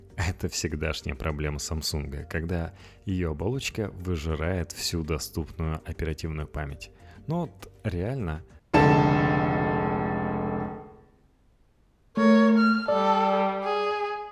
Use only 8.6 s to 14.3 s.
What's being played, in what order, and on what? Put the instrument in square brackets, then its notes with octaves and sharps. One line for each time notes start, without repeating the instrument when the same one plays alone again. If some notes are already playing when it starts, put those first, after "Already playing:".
[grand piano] F1 C#2 D3 A4 A5 E7
[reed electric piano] A3 [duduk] A#4 [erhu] C#5
[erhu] F6
[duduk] G3 [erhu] A4 [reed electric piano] D5
[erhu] G#4